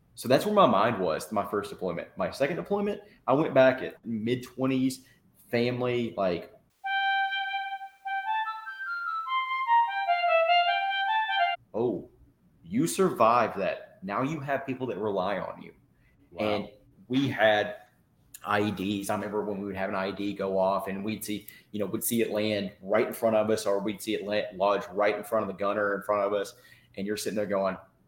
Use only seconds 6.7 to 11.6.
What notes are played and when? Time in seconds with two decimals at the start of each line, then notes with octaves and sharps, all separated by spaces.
6.84 G5
8.05 G5
8.25 A5
8.45 E6
8.65 G6
8.86 F6
9.06 E6
9.26 C6
9.46 C6
9.66 A#5
9.87 G5
10.06 F5
10.27 E5
10.47 F5
10.67 G5
10.87 G5
11.07 A5
11.28 G5
11.39 F5